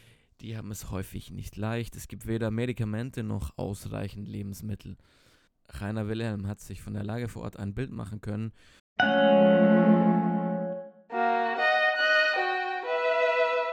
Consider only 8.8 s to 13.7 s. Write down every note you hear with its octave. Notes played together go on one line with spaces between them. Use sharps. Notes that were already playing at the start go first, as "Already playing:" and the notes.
F3 G#3 A3 C#4 F#5
A#3 F#4
D#5 F#5
D#5 F#6
F#4 G5
B4 E5